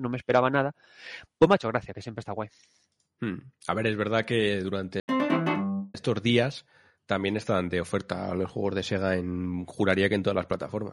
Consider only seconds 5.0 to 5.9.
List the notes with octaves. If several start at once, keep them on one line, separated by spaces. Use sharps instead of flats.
C4
D4
E3 C4 E4
D4 F#4
G2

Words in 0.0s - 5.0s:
no me esperaba nada, pues me ha hecho gracia, que siempre está guay. Hmm. A ver, es verdad que durante